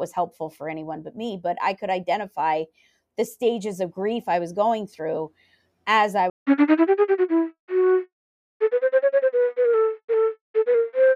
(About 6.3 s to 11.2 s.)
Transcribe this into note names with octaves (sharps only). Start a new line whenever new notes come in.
C#4
D4
D#4
E4
G4
G#4
G4
F#4
E4
F#4
A4
B4
C5
C5
C#5
C#5
C5
B4
B4
A#4
A4
A#4
A4
A4
B4
A#4
C5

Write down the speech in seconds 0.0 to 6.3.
was helpful for anyone but me, but I could identify the stages of grief I was going through as I